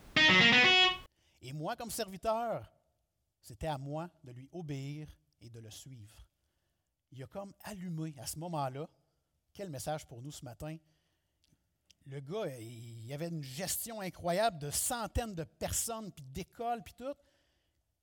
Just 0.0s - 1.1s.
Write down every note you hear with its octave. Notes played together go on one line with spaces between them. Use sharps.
D#4
F#3
A#3
B3
F#4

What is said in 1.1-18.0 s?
Et moi, comme serviteur, c'était à moi de lui obéir et de le suivre. Il a comme allumé à ce moment-là, quel message pour nous ce matin, le gars, il avait une gestion incroyable de centaines de personnes, puis d'écoles, puis tout.